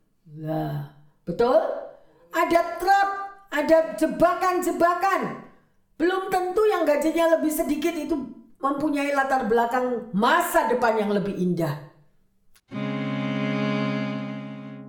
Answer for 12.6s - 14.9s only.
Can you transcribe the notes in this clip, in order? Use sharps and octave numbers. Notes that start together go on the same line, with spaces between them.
C#3 G#3 C4